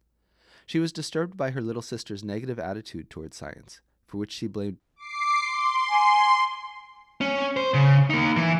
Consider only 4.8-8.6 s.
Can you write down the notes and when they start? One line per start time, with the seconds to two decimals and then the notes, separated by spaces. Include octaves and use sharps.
4.96 D6 C7
5.39 C6
5.89 G#5
7.21 C#4
7.57 C5
7.74 C#3
8.10 A#3 D#4
8.37 E3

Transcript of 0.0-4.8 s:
She was disturbed by her little sister's negative attitude toward science, for which she blamed